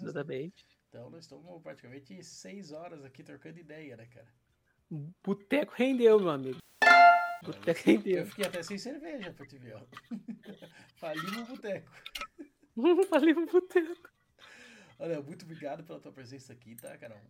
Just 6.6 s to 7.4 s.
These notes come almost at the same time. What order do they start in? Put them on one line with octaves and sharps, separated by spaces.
A5 F5 F6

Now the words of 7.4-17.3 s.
Boteco Eu rendeu. fiquei até sem cerveja pra te ver, ó. Falimos o boteco. Falei pro boteco. Olha, muito obrigado pela tua presença aqui, tá, cara?